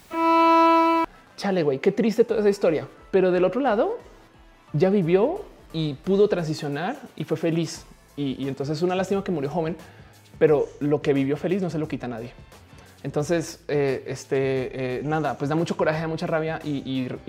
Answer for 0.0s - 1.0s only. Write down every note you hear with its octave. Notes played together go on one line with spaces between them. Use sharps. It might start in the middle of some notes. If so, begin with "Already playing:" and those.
E4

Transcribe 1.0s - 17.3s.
chale, güey, qué triste toda esa historia. Pero del otro lado, ya vivió y pudo transicionar y fue feliz. Y, entonces es una lástima que murió joven, pero lo que vivió feliz no se lo quita a nadie. Entonces, eh, este eh, nada, pues da mucho coraje, da mucha rabia y,